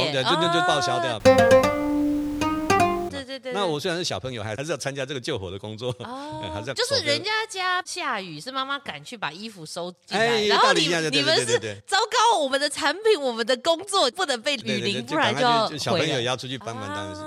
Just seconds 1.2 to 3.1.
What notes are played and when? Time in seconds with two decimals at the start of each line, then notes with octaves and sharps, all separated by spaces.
1.25 C4
1.38 A#3
1.51 C4
1.63 D4
2.41 D#4
2.70 G4
2.80 F4